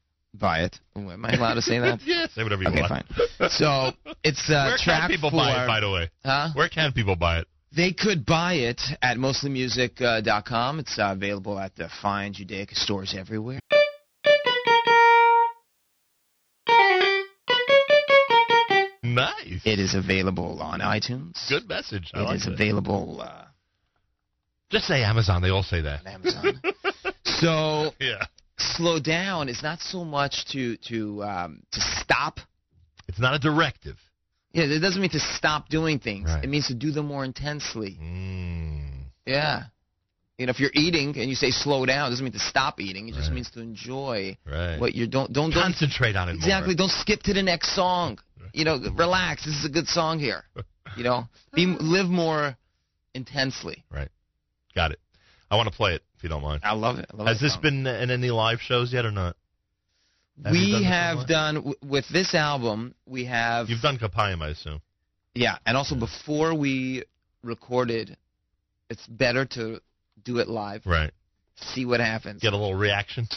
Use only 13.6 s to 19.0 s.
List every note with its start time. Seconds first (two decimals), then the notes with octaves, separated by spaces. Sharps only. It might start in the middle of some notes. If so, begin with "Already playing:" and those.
13.72 D5
14.26 D5
14.46 B4
14.67 A#4
14.87 A#4
16.69 A#4
16.79 G4
16.90 F#4
17.01 G4
17.50 B4
17.69 C#5
17.90 D5
18.10 C#5
18.30 A#4
18.50 A#4
18.70 G4